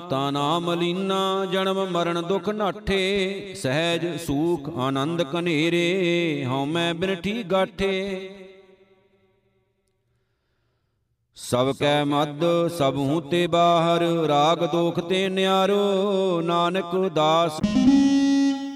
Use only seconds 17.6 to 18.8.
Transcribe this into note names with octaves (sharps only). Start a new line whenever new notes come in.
G#3
C4
C#4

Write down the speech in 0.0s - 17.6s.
ਤਾ ਨਾਮ ਲੀਨਾ, ਜਨਮ ਮਰਨ ਦੁਖ ਨਾਠੇ, ਸਹਿਜ ਸੂਖ ਆਨੰਦ ਕਨੇਰੇ, ਹਉ ਮੈਂ ਬਿਨਠੀ ਗਾਠੇ। ਸਭ ਕੈ ਮਦ ਸਭ ਹੂੰ ਤੇ ਬਾਹਰ, ਰਾਗ ਦੋਖ ਤੇ ਨਿਆਰੋ। ਨਾਨਕ ਦਾਸ